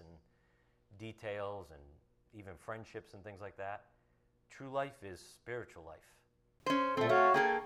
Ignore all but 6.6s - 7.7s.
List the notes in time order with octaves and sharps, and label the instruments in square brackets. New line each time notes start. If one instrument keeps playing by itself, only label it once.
[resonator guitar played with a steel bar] C#4 C5
[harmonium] A#2 A4 [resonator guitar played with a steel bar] A3 C4
[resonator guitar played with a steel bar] A3 [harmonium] F#4 C#5 F5
[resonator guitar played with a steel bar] A#3 G#4 A4 [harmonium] G5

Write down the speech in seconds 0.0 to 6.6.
and details and even friendships and things like that. True life is spiritual life,